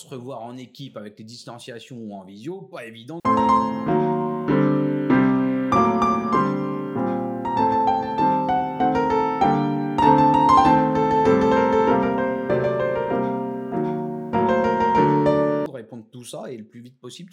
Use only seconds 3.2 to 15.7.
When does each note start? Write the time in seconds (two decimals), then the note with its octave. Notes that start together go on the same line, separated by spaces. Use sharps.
3.25 A2 A3 C4 C6
3.37 A#5
3.49 C6
3.86 D#3 F#3 A#3
4.48 D3 G3 C4
5.10 C3 G3 C4
5.71 A2 F#3 A#3 D6
6.02 D6
6.33 D3 G3 C4 C6
6.95 A#2 G3 C4
7.45 A#5
7.56 A2 A3 C4 A5
7.72 A5
7.87 G5
8.02 A5
8.18 D#3 G3 C4 A5
8.49 F#5
8.79 D#3 A3 C4 F#5
8.95 A#4
9.10 A4
9.41 D3 G3 A#3 G5
9.98 A#5
10.02 D3 A3 C4 A5
10.18 A5
10.34 A#5
10.49 C6
10.57 G5
10.65 D#3 A3 C4 A5
10.95 A4
11.11 A4
11.25 A2 G3 C4 A4
11.41 A4
11.51 C5
11.56 A#4
11.73 A4
11.87 C3 G3 A#3 A#4
12.03 A#4
12.18 C5
12.49 C3 F#3 A3 C4 D5
12.64 D5
12.80 C5
12.95 A#4
13.10 C3 G3 A#3 A#4
13.72 D#3 F#3 A#3
14.33 A2 F#3 A#3 A#4
14.49 C5
14.64 A#4
14.80 A#4
14.95 D3 F#3 A3 A#4
15.26 D5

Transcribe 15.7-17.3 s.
de répondre tout ça et le plus vite possible